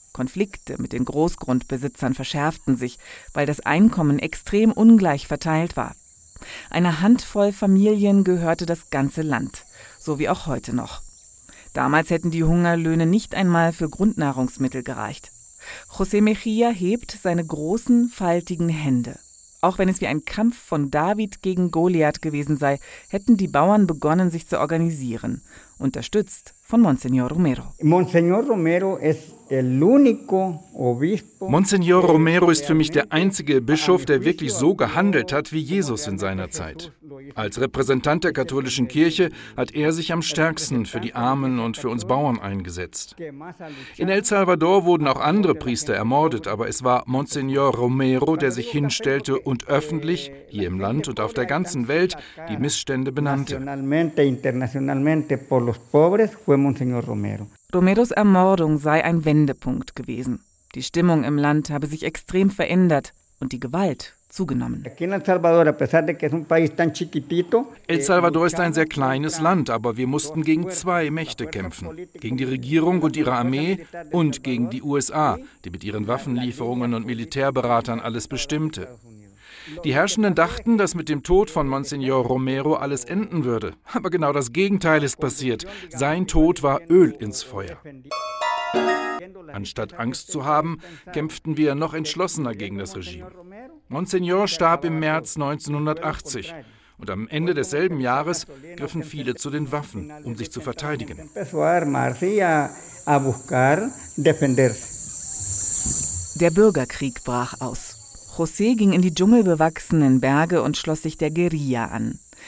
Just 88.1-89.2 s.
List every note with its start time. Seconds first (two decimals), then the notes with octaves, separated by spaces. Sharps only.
88.11 D#5 C#6 E6
88.41 D#5 F5 A#5 B5 A6 B6
88.58 F5
88.74 A#3 D4 F#4 D#5 F5 G#5
88.87 D#6 E6 G#6 A#6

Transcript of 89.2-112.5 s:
Anstatt Angst zu haben, kämpften wir noch entschlossener gegen das Regime. Monsignor starb im März 1980 Und am Ende desselben Jahres griffen viele zu den Waffen, um sich zu verteidigen. Der Bürgerkrieg brach aus. José ging in die dschungelbewachsenen Berge und schloss sich der Guerilla an.